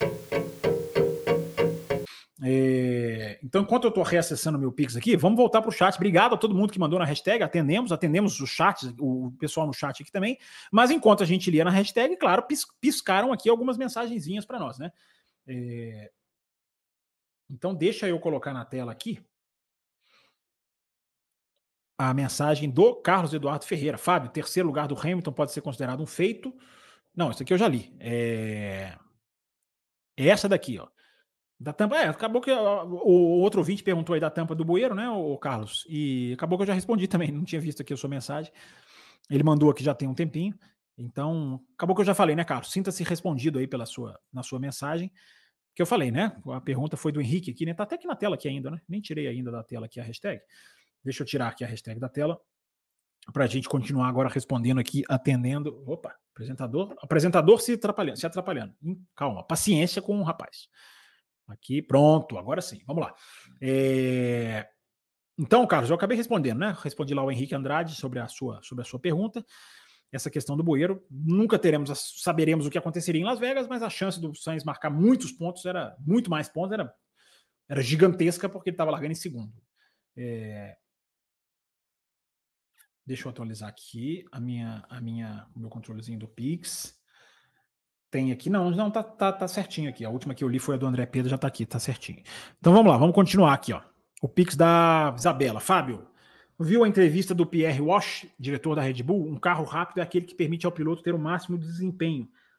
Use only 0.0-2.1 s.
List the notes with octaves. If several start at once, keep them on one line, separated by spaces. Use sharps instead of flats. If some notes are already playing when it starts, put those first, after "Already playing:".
C#2 C#3 F3 A3
C#2 C#3 F3 A3
F2 C3 D#3 G3
F2 C3 D#3 G3
A1 G#2 F3 A#3 C#4
A1 G#2 F3 A#3 C#4
C#3 F3